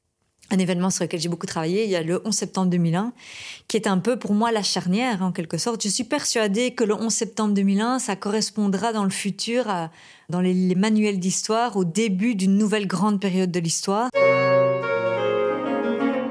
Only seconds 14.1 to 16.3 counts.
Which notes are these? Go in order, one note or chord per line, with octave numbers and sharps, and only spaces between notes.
C3 F#3 A#4 C#5
A#2 F#3 A#4 C#5
C#5
G#4 C5
C#3 G#3 C4 D#4
A#3 C#4
A#3
A#3 C#4
C4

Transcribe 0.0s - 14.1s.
un événement sur lequel j'ai beaucoup travaillé, il y a le 11 septembre 2001, qui est un peu pour moi la charnière en quelque sorte. Je suis persuadée que le 11 septembre 2001, ça correspondra dans le futur à, dans les, manuels d'histoire au début d'une nouvelle grande période de l'histoire.